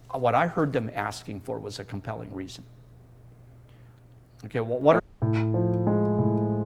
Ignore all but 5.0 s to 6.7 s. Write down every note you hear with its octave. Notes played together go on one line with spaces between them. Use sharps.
A2
F3
G#3
A2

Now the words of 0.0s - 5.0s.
what I heard them asking for was a compelling reason. Okay, well, what okay.